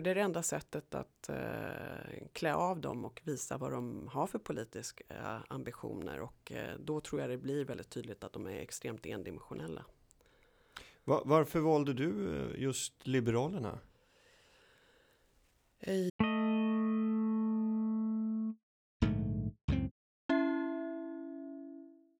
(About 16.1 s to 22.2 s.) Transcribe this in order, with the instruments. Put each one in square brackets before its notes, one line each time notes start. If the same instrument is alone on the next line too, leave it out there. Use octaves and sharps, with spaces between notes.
[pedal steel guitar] A3 D#5
[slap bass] A#1 G#2 D3 A3
C#2 F#2 A2 C4
[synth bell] C#4 E4 E5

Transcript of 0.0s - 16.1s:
det är det enda sättet att eh, klä av dem och visa vad de har för politiska eh, ambitioner och eh, då tror jag det blir väldigt tydligt att de är extremt endimensionella. Va varför valde du eh, just Liberalerna? Eh,